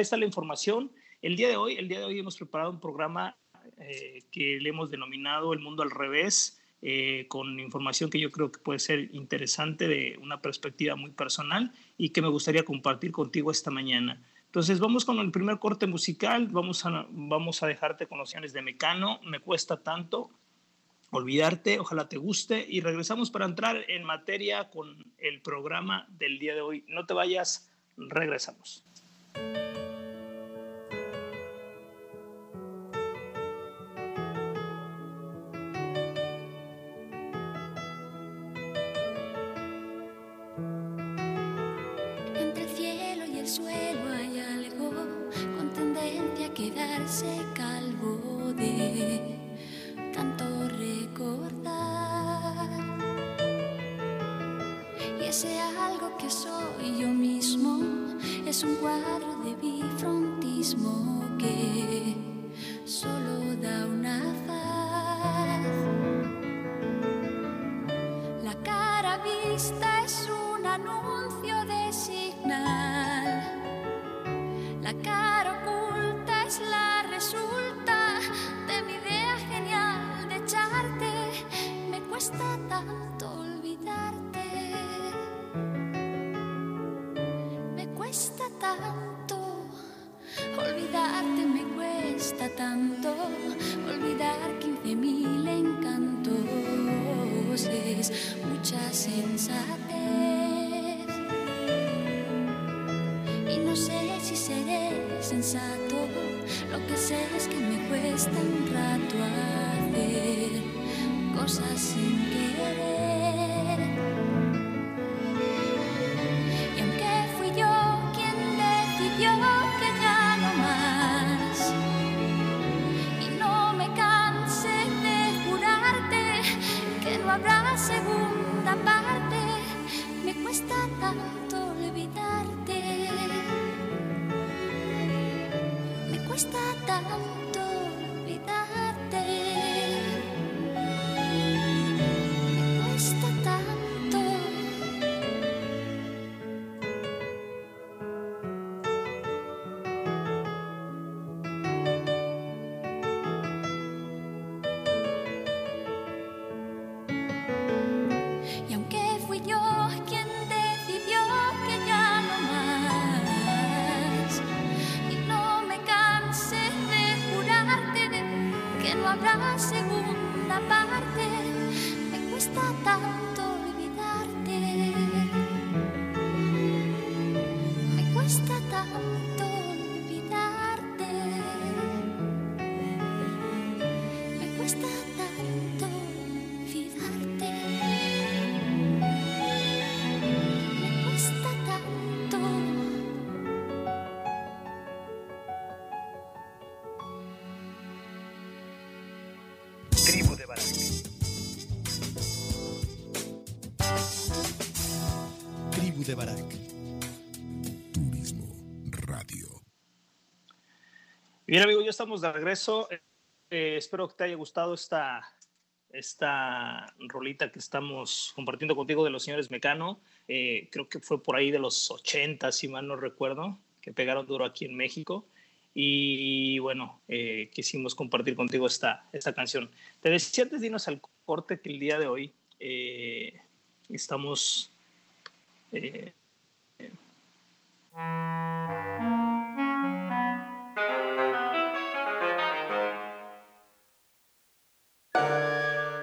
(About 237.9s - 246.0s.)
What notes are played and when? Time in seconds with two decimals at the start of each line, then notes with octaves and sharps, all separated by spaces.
237.94 E3
238.68 G2
238.99 A#3
239.56 C#4
239.83 F#3
240.10 B3
240.77 G#3
240.89 C3
241.17 C3
241.32 B3
241.53 E4
241.75 C#5
241.94 C#4
242.07 G#3
242.21 F3
242.38 D#4
242.51 D#3
242.69 G#2
245.15 D3 A#4 D5 F#5 D6 G#6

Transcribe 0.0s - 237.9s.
está la información. El día de hoy, el día de hoy hemos preparado un programa eh, que le hemos denominado El Mundo al Revés, eh, con información que yo creo que puede ser interesante de una perspectiva muy personal y que me gustaría compartir contigo esta mañana. Entonces vamos con el primer corte musical, vamos a, vamos a dejarte con nociones de Mecano, me cuesta tanto olvidarte, ojalá te guste y regresamos para entrar en materia con el programa del día de hoy. No te vayas, regresamos. Me cuesta tanto olvidarte. Bien, amigos, ya estamos de regreso. Eh, espero que te haya gustado esta, esta rolita que estamos compartiendo contigo de los señores Mecano. Eh, creo que fue por ahí de los 80, si mal no recuerdo, que pegaron duro aquí en México. Y bueno, eh, quisimos compartir contigo esta, esta canción. Te decía antes de irnos al corte que el día de hoy estamos